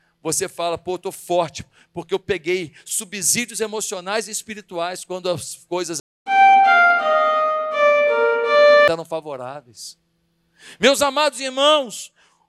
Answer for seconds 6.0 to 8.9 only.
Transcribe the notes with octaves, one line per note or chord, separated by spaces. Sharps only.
G5
F5
D#5
D5
A#4
D5